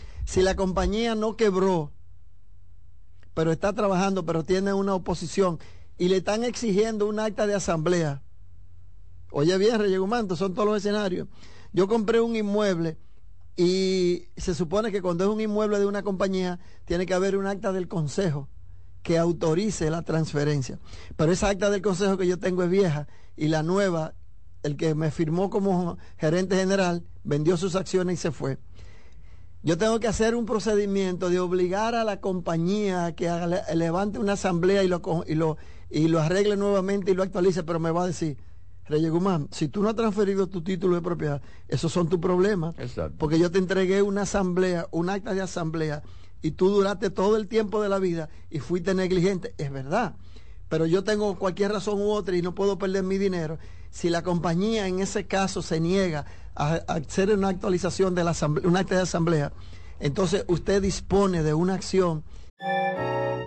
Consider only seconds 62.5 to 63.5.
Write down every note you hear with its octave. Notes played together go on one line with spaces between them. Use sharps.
E3 F#3 G5 A6
B1 F#3 C#4 A4 D#5 A#5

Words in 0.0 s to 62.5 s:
Si la compañía no quebró, pero está trabajando, pero tiene una oposición y le están exigiendo un acta de asamblea. Oye bien, Reyes son todos los escenarios. Yo compré un inmueble y se supone que cuando es un inmueble de una compañía tiene que haber un acta del consejo que autorice la transferencia. Pero esa acta del consejo que yo tengo es vieja y la nueva, el que me firmó como gerente general, vendió sus acciones y se fue. Yo tengo que hacer un procedimiento de obligar a la compañía a que levante una asamblea y lo, y, lo, y lo arregle nuevamente y lo actualice, pero me va a decir, Reyes Guzmán, si tú no has transferido tu título de propiedad, esos son tus problemas. Porque yo te entregué una asamblea, un acta de asamblea, y tú duraste todo el tiempo de la vida y fuiste negligente. Es verdad. Pero yo tengo cualquier razón u otra y no puedo perder mi dinero. Si la compañía en ese caso se niega a, hacer una actualización de la asamblea, un acta de asamblea, entonces usted dispone de una acción